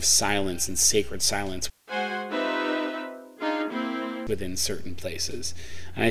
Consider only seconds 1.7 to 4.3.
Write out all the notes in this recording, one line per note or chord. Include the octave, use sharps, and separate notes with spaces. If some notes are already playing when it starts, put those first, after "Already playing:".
G#3 F#4 C5 F#5 G#5
C4 D#4 F4 G4 B4 E5
D4 D#4 F4 G#4
A#3 C4 E4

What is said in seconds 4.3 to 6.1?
within certain places. And I